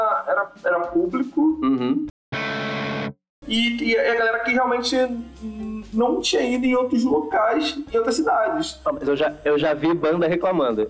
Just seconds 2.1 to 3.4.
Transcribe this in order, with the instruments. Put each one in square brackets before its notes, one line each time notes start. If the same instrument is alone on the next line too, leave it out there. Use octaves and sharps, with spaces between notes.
[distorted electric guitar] C#2 A3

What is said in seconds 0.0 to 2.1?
era, era público uhum.